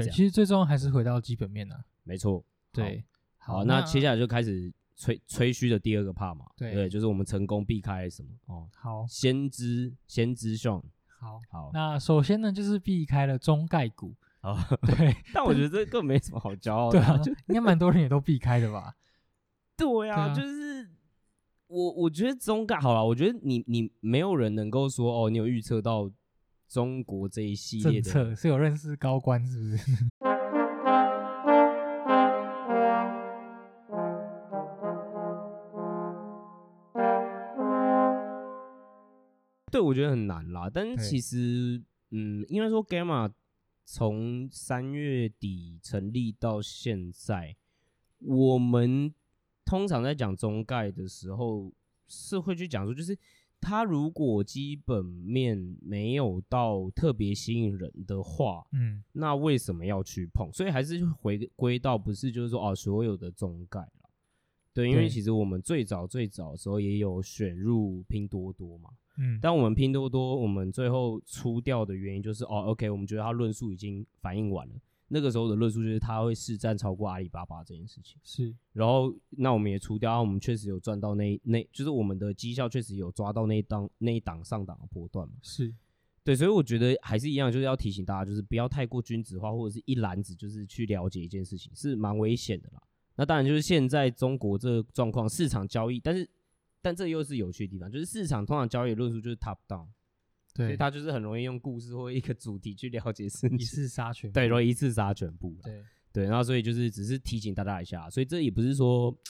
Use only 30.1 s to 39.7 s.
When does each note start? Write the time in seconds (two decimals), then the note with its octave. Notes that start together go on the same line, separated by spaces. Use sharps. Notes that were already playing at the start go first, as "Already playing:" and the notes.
30.23 G#3 C4
30.53 A#3 D4
30.84 G#3 C4
31.45 A#3 D4
32.06 G#3 C4
32.67 G3 A#3
33.90 F3 G#3
34.51 D#3 G3
34.81 F3 G#3
35.12 F3 G#3
35.73 F3 G#3
36.96 G3 A#3
37.57 G#3 C4